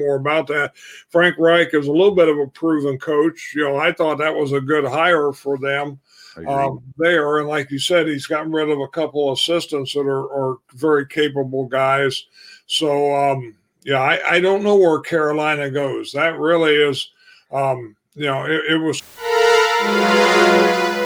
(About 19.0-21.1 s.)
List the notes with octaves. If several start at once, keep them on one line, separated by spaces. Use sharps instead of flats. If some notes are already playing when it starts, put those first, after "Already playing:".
A4 A#4 F5 A#5 B5 F#6
F#3 G#3 F4 B4 F5
B4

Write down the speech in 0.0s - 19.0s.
more about that. Frank Reich is a little bit of a proven coach. You know, I thought that was a good hire for them um, there. And like you said, he's gotten rid of a couple assistants that are, are very capable guys. So um, yeah, I, I don't know where Carolina goes. That really is. Um, you know, it, it, was